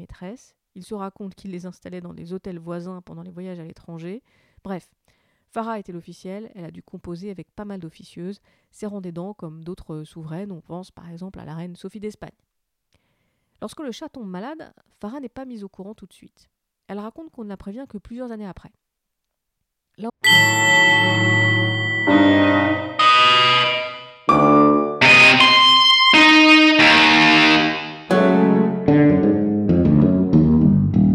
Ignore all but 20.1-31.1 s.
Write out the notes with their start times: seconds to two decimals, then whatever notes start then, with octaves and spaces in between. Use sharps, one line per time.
20.24 A2 D#3 F#3 A4 B6 G7
22.07 G2 B2 C4 D#4
22.99 B4 D#5
24.29 D2 D3 D6
25.02 C3 D#5
25.41 C6
26.14 D#4
26.79 D#2
28.11 C#3 F#3 G#3 A3
28.88 D3
29.10 F#2
29.23 G#2
29.69 F2
29.85 D2
30.01 F#2
30.33 D#2
30.61 G1
30.94 D#1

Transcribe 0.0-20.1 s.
maîtresses, il se raconte qu'il les installait dans des hôtels voisins pendant les voyages à l'étranger. Bref, Farah était l'officielle, elle a dû composer avec pas mal d'officieuses, serrant des dents comme d'autres souveraines, on pense par exemple à la reine Sophie d'Espagne. Lorsque le chat tombe malade, Farah n'est pas mise au courant tout de suite. Elle raconte qu'on ne la prévient que plusieurs années après. Là